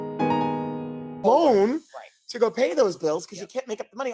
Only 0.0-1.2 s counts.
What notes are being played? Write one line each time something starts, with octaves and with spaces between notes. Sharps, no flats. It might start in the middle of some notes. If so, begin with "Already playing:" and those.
Already playing: D#3 G#3 B3 A#5
D#3 G#3 B3 G#5
A#5
G#5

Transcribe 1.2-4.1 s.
loan right. To go pay those bills because you can't make up the money.